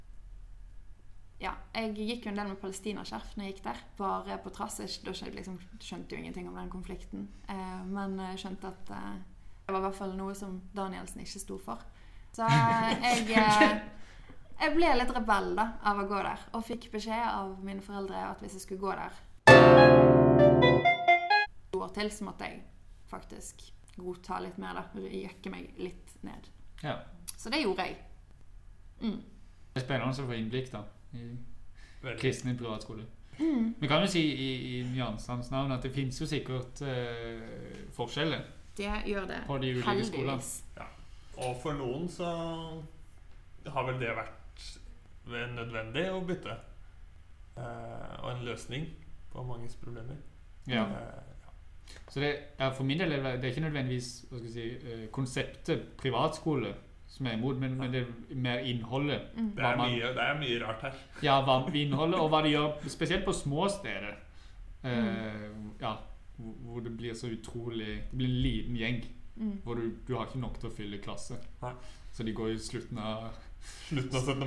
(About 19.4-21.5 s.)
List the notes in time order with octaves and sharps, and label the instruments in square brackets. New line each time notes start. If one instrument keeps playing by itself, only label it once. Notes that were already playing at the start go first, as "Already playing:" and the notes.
[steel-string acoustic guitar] D2 C3 F3 [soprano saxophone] A5
[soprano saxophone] G#5
D5
B4
F5
F5
G#5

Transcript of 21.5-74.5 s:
to år til, så måtte jeg faktisk godta litt mer. da, Jekke meg litt ned. Ja. Så det gjorde jeg. Mm. Det er spennende å få innblikk da i Veldig. kristne privatskole. Mm. Vi kan jo si i, i nyansenes navn at det finnes jo sikkert eh, forskjeller Det gjør det. på de ulike skolene. Heldigvis. Og for noen så har vel det vært nødvendig å bytte. Uh, og en løsning på manges problemer. Ja. Uh, ja. Så det, er for min del er det, det er ikke nødvendigvis hva skal si, eh, konseptet privatskole som er imot, men, men det er mer innholdet. Det er man- mye, det er mye rart her. Ja, hva innholdet, og hva det gjør, spesielt på små steder. Mm. ja, hvor- det blir så utrolig Det blir en liten gjeng. Hvor du, du har ikke nok til å fylle klasse. Nei. Så de går i slutten av Slutten av 17.